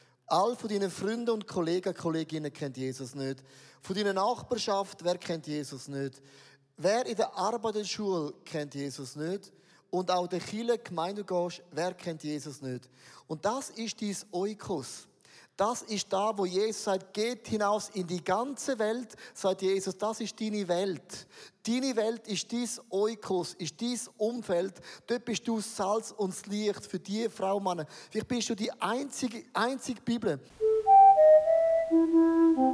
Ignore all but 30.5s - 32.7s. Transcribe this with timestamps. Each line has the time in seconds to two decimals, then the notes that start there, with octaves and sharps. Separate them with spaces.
30.60 A4
30.86 G5
31.15 D#5
31.44 E5
31.90 E4
32.11 E4
32.55 C4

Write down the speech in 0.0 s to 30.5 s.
All von deinen Freunden und Kollegen, Kolleginnen kennt Jesus nicht. Von deiner Nachbarschaft, wer kennt Jesus nicht? Wer in der Arbeit der Schule kennt Jesus nicht? Und auch der Kirche, Gemeinde wer kennt Jesus nicht? Und das ist dein Oikos. Das ist da, wo Jesus sagt, geht hinaus in die ganze Welt, sagt Jesus, das ist deine Welt. Deine Welt ist dein Oikos, ist dein Umfeld. Dort bist du Salz und das Licht für die Frau, Mann. Vielleicht bist du die einzige, einzige Bibel.